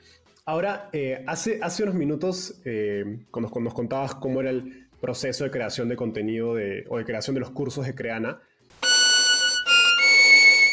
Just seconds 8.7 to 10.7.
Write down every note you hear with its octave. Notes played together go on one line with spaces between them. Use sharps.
F#6
F6 D#7
C#7